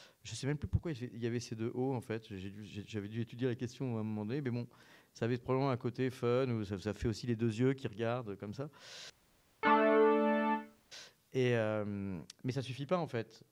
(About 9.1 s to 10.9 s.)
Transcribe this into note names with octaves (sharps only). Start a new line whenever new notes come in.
A3 D4 A4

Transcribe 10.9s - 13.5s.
Et, euh, mais ça suffit pas en fait.